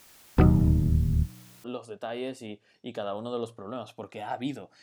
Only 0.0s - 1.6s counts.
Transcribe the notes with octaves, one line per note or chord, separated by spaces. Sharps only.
D1 D#2 B2 F#3 D#4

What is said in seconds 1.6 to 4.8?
los detalles y, cada uno de los problemas, porque ha habido.